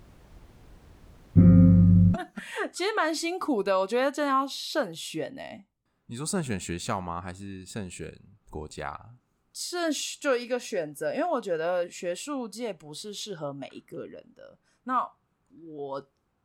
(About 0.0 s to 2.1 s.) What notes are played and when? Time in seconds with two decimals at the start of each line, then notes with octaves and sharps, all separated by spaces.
1.35 G1 F3 C4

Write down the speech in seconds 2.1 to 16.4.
其实蛮辛苦的。我觉得真的要慎选哎、欸。你说慎选学校吗？还是慎选国家？是就一个选择，因为我觉得学术界不是适合每一个人的。那我